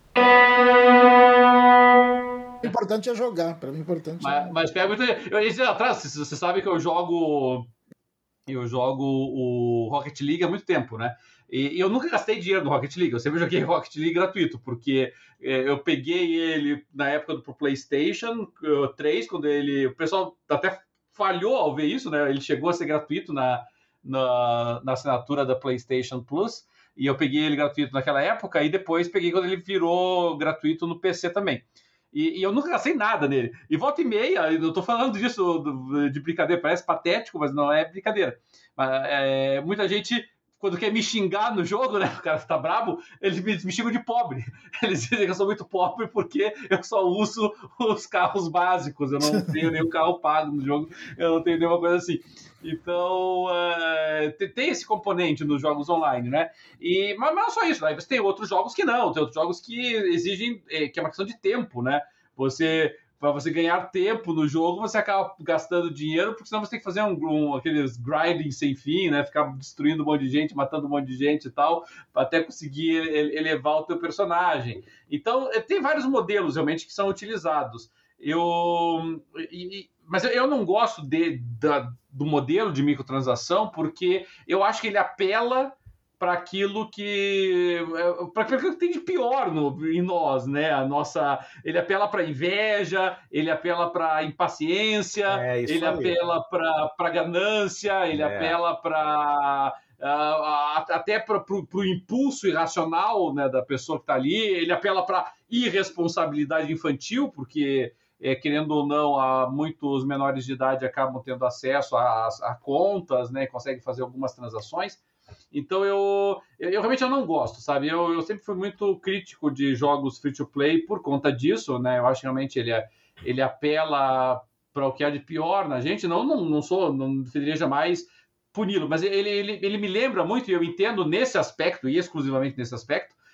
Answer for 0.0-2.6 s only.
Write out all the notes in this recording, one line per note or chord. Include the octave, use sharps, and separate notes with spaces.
B3 B4